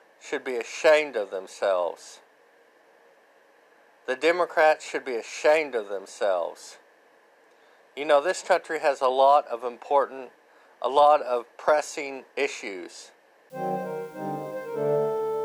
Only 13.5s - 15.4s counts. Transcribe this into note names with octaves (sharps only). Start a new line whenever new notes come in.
D#3 F#3 C4 C5
C5
A#4
D3 G3 C4 D#4 C5
C5
A#4
D3 A3 D4 A4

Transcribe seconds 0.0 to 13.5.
should be ashamed of themselves. The Democrats should be ashamed of themselves. You know, this country has a lot of important, a lot of pressing issues